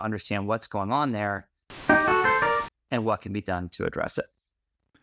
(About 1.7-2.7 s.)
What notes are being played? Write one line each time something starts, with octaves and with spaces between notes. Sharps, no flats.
D#4 G4
F#4 A4
A4 C5
A#4 D5